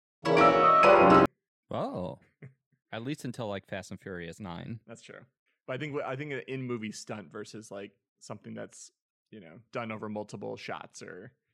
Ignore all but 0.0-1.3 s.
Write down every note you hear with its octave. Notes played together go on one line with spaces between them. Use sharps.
C#3 E3 A#3 E4 C#5
C#4 F#4 E6 D7
D#5 E5
C#3 F3 G3 D4 F4 B4 D#7
F1 F#2
C2 G#3 C#4 D#4 E6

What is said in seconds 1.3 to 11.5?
Oh, at least until like Fast and Furious Nine. That's true. But I think I think an in movie stunt versus like something that's you know done over multiple shots or